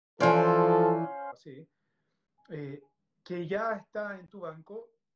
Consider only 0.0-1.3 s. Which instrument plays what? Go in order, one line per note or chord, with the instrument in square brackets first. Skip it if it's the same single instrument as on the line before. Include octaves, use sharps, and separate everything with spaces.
[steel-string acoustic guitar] E3 D5 [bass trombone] F3 [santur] C#4 C5 F5 [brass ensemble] A4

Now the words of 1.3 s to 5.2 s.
así, eh, que ya está en tu banco,